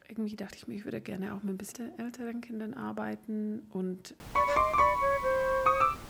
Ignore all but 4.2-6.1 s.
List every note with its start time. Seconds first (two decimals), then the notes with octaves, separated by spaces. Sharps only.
4.35 D5 B5 C#6
4.47 D5
4.56 D#5 C6 D6
4.73 D6
4.78 D5 B5 C#6
5.01 C#5
5.23 C5
5.66 C#6 D#6
5.80 D6 E6